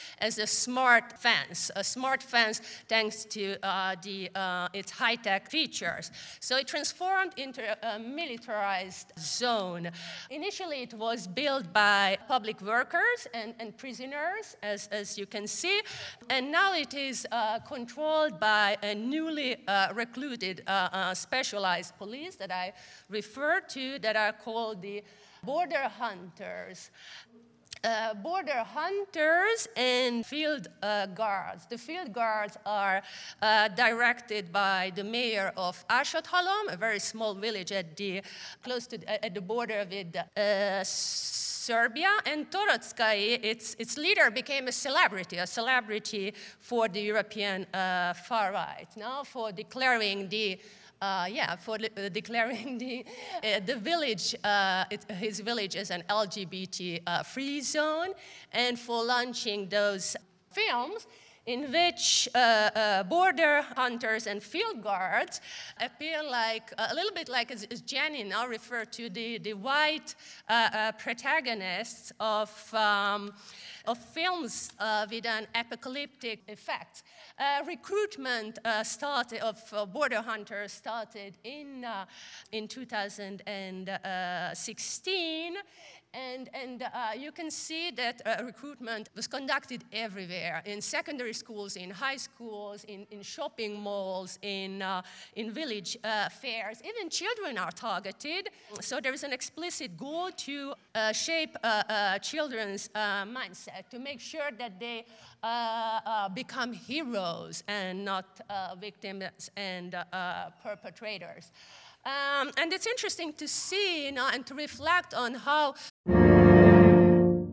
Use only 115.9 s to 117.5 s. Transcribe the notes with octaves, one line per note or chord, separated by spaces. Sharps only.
D2 G2 F3 A#3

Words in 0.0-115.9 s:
as a smart fence, a smart fence thanks to the, its high tech features. So it transformed into a militarized zone. Initially, it was built by public workers and, and prisoners, as, as you can see, and now it is controlled by a newly uh, recruited uh, uh, specialized police that I refer to that are called the border hunters. Uh, border hunters and field uh, guards. The field guards are uh, directed by the mayor of Ásotthalom, a very small village at the, close to at the border with Serbia, and Toroczkai, its, its leader, became a celebrity, a celebrity for the European uh, far right, now for declaring the uh, yeah, for uh, declaring the, uh, the village, uh, it, his village as an LGBT uh, free zone, and for launching those films in which uh, uh, border hunters and field guards appear like a little bit like, as, as Jenny now referred to, the, the white uh, uh protagonists of. Um, of films uh, with an apocalyptic effect. Uh, recruitment uh, started of uh, border hunters started in, in 2016, and, and uh, you can see that uh, recruitment was conducted everywhere in secondary schools, in high schools, in, in shopping malls, in, uh, in village uh, fairs. Even children are targeted. So there is an explicit goal to uh, shape uh, children's mindset, to make sure that they become heroes and not victims and perpetrators. Um, and it's interesting to see you know, and to reflect on how